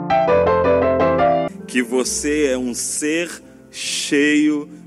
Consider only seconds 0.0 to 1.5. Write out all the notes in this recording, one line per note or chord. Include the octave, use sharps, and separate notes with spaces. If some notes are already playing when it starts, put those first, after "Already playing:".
Already playing: D3 F3
E5 G5
F1 B4 D5
A4 C5
C3 B4 D5
C5 E5
E3 C5 E5
D5 F5